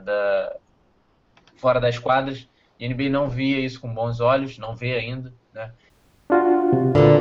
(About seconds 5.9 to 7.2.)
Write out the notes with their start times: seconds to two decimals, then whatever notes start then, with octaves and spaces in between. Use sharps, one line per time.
6.30 D4 F4 F#4
6.73 C3
6.95 A#2 D3 F4 B4 D5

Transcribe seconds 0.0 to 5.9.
Da, fora das quadras. E a NBA não via isso com bons olhos, não vê ainda, né?